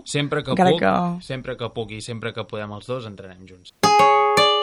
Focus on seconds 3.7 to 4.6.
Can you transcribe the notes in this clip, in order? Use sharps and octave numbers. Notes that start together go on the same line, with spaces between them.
G#4
C#5
D5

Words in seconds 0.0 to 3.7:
Sempre que puc, que- sempre que puc i sempre que podem els dos entrenem junts,